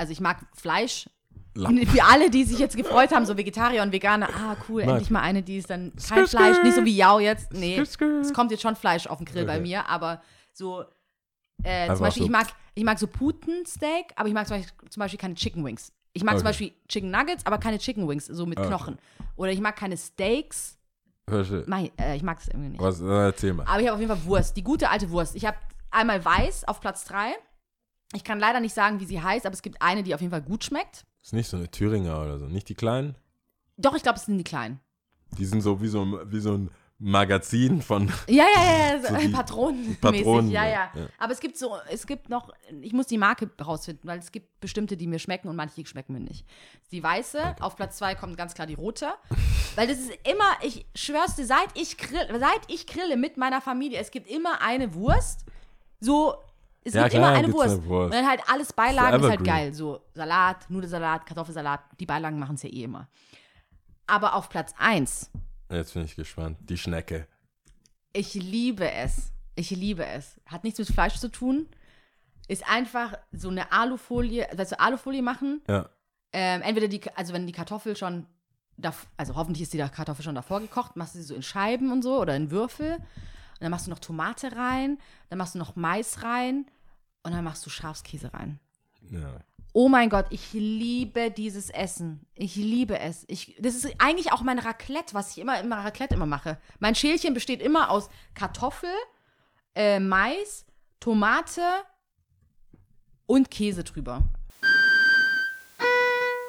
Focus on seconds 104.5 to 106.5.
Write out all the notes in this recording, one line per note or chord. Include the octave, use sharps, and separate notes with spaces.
G6
B4